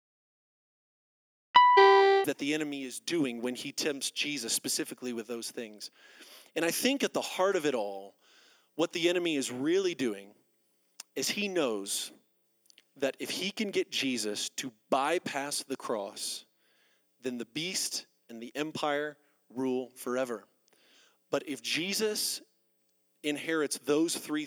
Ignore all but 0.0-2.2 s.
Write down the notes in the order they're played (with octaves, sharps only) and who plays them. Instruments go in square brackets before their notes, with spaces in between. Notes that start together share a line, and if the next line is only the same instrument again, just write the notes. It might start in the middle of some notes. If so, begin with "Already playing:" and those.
[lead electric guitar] B5
[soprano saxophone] G4